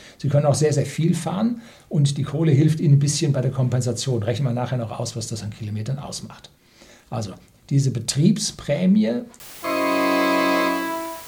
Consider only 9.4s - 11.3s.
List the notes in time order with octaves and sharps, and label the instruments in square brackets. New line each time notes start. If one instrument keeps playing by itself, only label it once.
[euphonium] F#2 [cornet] E4 [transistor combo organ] C5 D#5 C#6